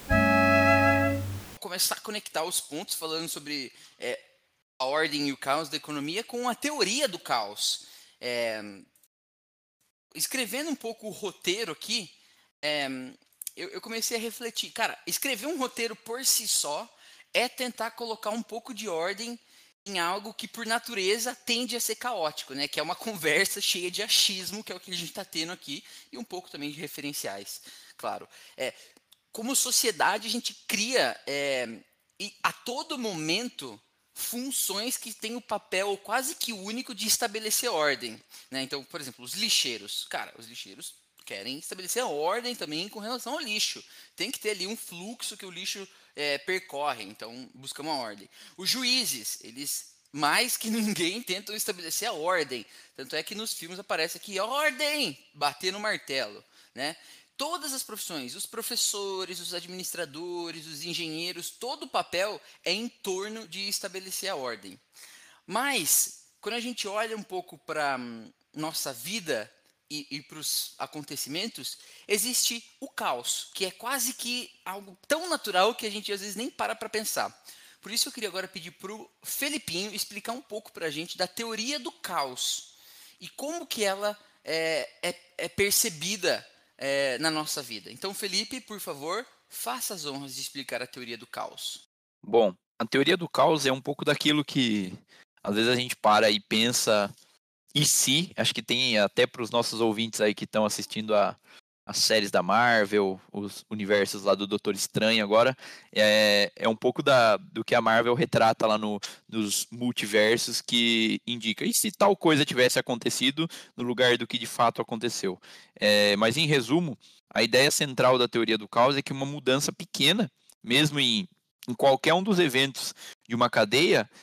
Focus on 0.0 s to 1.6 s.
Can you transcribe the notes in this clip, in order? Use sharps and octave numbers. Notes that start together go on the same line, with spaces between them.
G2 A3 C#4 E5 G#5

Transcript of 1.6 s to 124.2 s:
começar a conectar os pontos falando sobre é, a ordem e o caos da economia com a teoria do caos. É, escrevendo um pouco o roteiro aqui, é, eu, eu, comecei a refletir. Cara, escrever um roteiro por si só é tentar colocar um pouco de ordem em algo que, por natureza, tende a ser caótico, né? Que é uma conversa cheia de achismo, que é o que a gente está tendo aqui, e um pouco também de referenciais, claro. É, como sociedade, a gente cria é, e a todo momento funções que têm o papel quase que único de estabelecer ordem. Né? Então, por exemplo, os lixeiros. Cara, os lixeiros querem estabelecer a ordem também com relação ao lixo. Tem que ter ali um fluxo que o lixo é, percorre, então busca uma ordem. Os juízes, eles mais que ninguém tentam estabelecer a ordem. Tanto é que nos filmes aparece aqui, ordem, bater no martelo. Né? Todas as profissões, os professores, os administradores, os engenheiros, todo o papel é em torno de estabelecer a ordem. Mas, quando a gente olha um pouco para hum, nossa vida e, e para os acontecimentos, existe o caos, que é quase que algo tão natural que a gente às vezes nem para para pensar. Por isso eu queria agora pedir para o Felipinho explicar um pouco para a gente da teoria do caos e como que ela é, é, é percebida é, na nossa vida. Então, Felipe, por favor, faça as honras de explicar a teoria do caos. Bom, a teoria do caos é um pouco daquilo que às vezes a gente para e pensa e se, acho que tem até para os nossos ouvintes aí que estão assistindo a, as séries da Marvel, os universos lá do Doutor Estranho agora, é, é um pouco da, do que a Marvel retrata lá no, nos multiversos que indica, e se tal coisa tivesse acontecido no lugar do que de fato aconteceu. É, mas em resumo, a ideia central da teoria do caos é que uma mudança pequena, mesmo em, em qualquer um dos eventos de uma cadeia,